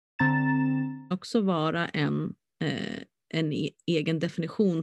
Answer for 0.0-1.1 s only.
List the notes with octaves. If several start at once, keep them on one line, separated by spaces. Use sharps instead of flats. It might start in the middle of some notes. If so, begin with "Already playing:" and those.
D3 C4 A#5 A6 E7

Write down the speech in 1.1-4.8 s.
också vara en, eh, en e egen definition